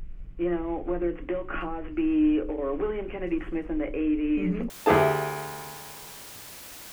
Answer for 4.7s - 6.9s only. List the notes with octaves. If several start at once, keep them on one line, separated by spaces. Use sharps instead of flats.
D2 E4 G4 G#4 A5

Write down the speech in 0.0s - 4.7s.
you know, whether it's Bill Cosby or William Kennedy Smith in the 80s mm-hmm.